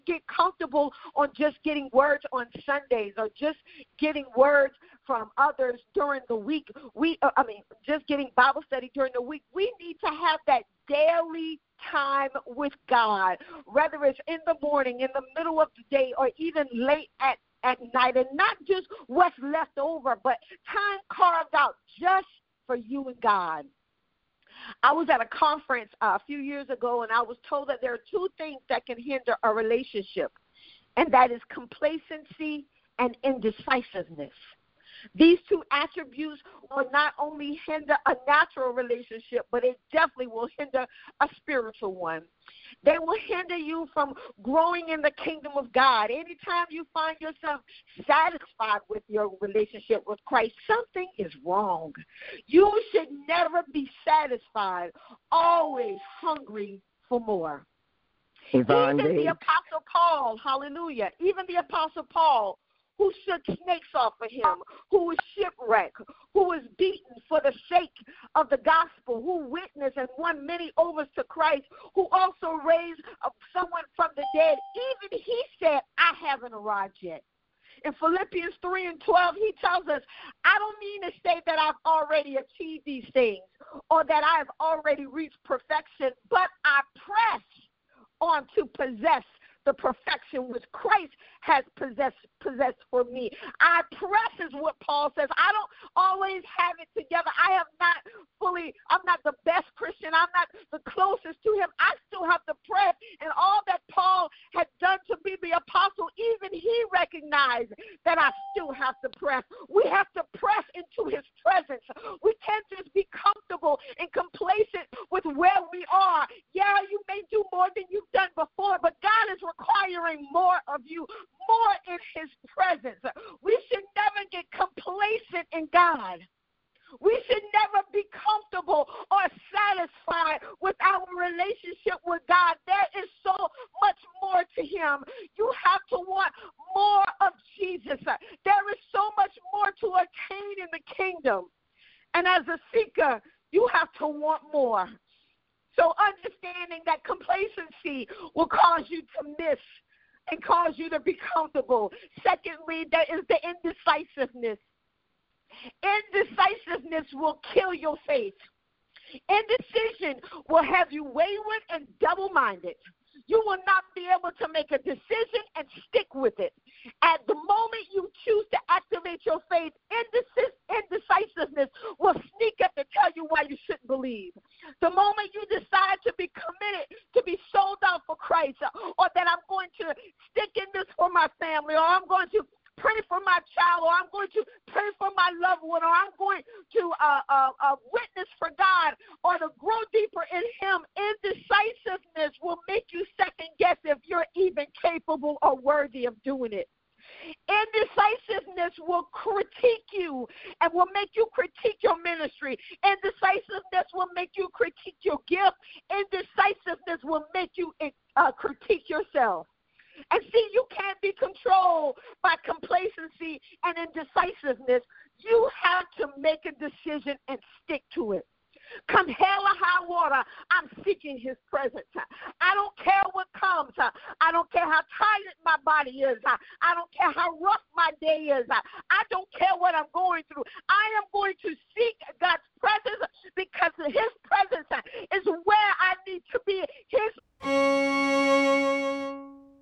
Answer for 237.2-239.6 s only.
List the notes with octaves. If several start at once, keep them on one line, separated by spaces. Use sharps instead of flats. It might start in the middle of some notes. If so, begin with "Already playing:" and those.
C#4 C#5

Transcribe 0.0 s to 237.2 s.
get comfortable on just getting words on Sundays or just getting words from others during the week. We uh, I mean, just getting Bible study during the week. We need to have that daily time with God, whether it's in the morning, in the middle of the day, or even late at at night, and not just what's left over, but time carved out just for you and God. I was at a conference uh, a few years ago, and I was told that there are two things that can hinder a relationship, and that is complacency and indecisiveness. These two attributes will not only hinder a natural relationship, but it definitely will hinder a spiritual one. They will hinder you from growing in the kingdom of God. Anytime you find yourself satisfied with your relationship with Christ, something is wrong. You should never be satisfied, always hungry for more. Even the Apostle Paul, hallelujah, even the Apostle Paul who shook snakes off of him, who was shipwrecked, who was beaten for the sake of the gospel, who witnessed and won many overs to Christ, who also raised someone from the dead. Even he said, I haven't arrived yet. In Philippians 3 and 12, he tells us, I don't mean to say that I've already achieved these things or that I've already reached perfection, but I press on to possess the perfection which Christ has possessed possessed for me. I press is what Paul says. I don't always have it together. I have not fully I'm not the best Christian. I'm not the closest to him. I still have to press and all that Paul had done to be the apostle, even he recognized that I still have to press. We have to press into his presence. We can't just be comfortable and complacent with where we are. Yeah, you may do more than you've done before, but God is requiring more of you, more in His presence. We should never get complacent in God. We should never be comfortable or satisfied with our relationship with God. There is so much more to Him. You have to want more of Jesus. There is so much more to attain in the kingdom. And as a seeker, you have to want more. So understanding that complacency will cause you to miss and cause you to be comfortable. Secondly, there is the indecisiveness. Indecisiveness will kill your faith. Indecision will have you wayward and double minded you will not be able to make a decision and stick with it. At the moment you choose to activate your faith, indecisiveness will sneak up and tell you why you shouldn't believe. The moment you decide to be committed, to be sold out for Christ, or that I'm going to stick in this for my family, or I'm going to pray for my child, or I'm going to pray for my loved one, or I'm going to uh, uh, uh, witness for God, or to grow deeper in Him. Indecisiveness will make you second guess if you're even capable or worthy of doing it. Indecisiveness will critique you and will make you critique your ministry. Indecisiveness will make you critique your gift. Indecisiveness will make you uh, critique yourself. And see, you can't be controlled by complacency and indecisiveness. You have to make a decision and stick to it. Come hell or high water, I'm seeking his presence. I don't care what comes. I don't care how tired my body is. I don't care how rough my day is. I don't care what I'm going through. I am going to seek God's presence because his presence is where I need to be. His